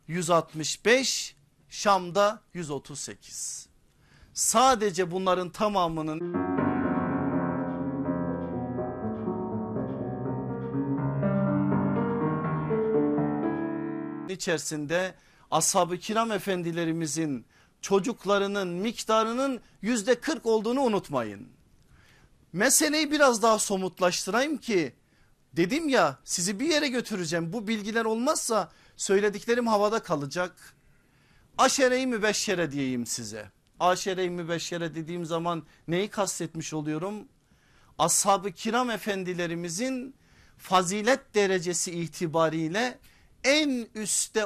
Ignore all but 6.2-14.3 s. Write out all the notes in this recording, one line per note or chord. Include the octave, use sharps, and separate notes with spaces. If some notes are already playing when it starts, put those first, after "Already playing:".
Already playing: F3
F#2
G1
F2
C#3
F2
F2
C#3
F2
B3
B2
B1
A2
F#3
A2
C2
B2
C2
A#3
C#3
C#2
G3
G2
G1
A#3
D#3
D#2
A3
D3
D2
E4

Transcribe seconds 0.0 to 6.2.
165, Şam'da 138. Sadece bunların tamamının